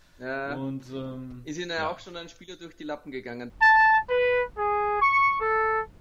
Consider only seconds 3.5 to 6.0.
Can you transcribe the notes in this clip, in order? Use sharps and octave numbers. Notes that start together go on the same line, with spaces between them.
A5
B4
G#4
C#6
A4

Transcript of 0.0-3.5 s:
Ja. Und, ähm, ist ihnen ja auch schon ein Spieler durch die Lappen gegangen.